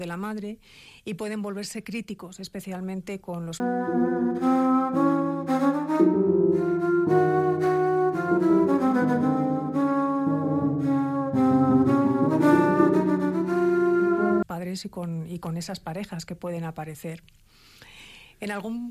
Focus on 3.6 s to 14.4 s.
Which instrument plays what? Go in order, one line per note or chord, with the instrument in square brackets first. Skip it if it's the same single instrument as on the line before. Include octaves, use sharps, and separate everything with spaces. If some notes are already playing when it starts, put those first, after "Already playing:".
Already playing: [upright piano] F#3 [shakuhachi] B3
[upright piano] F3
[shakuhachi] B3
C4
[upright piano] E3 [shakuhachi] C#4
[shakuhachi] C4
C#4
D4
D#4
[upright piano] F#3
G3
F3
E3
[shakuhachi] F4
F4
[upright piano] D#3 [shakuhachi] F#4
[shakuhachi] F#4
[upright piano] F3 [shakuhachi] F4
[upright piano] F#3
[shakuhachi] E4
[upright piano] G3
[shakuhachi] C#4
C4
[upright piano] G#3
[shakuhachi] B3
[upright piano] D#3
[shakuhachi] B3
[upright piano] D3 [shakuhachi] C4
[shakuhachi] C#4
[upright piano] D#3
D3
C#3
[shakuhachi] C#4
[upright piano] C3 [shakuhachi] C4
[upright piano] C#3
C3
[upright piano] B2 [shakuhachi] C#4
[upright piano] C3
D#3
[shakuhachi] D#4
[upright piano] F3 [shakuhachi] D4
[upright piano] F#3
G3
F#3
[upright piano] F#3 [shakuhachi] D#4
[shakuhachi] D4
D4
E4
F4
[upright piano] G3
G#3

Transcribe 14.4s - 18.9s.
padres y con, y con esas parejas que pueden aparecer. En algún